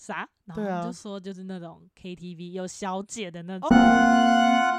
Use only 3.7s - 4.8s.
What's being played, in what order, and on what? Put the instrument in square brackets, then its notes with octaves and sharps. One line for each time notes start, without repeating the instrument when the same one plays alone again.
[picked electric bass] A#3 C4 [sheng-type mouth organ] F4 F#5 F#6